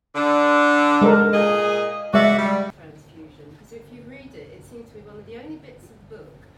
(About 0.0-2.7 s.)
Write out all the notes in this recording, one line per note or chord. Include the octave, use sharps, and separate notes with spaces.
D3 D4
G#3 A4 A#4
A#2 G#4 D#5
G#3 F#4 D5 E5
G3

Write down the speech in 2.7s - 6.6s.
transfusion? Because if you read it, it seems to be one of the only bits of the book